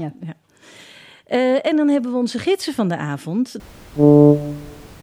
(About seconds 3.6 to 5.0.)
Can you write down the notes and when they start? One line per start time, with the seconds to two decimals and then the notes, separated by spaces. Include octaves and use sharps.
3.98 D3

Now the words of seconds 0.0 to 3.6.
je. Eh, en dan hebben we onze gidsen van de avond.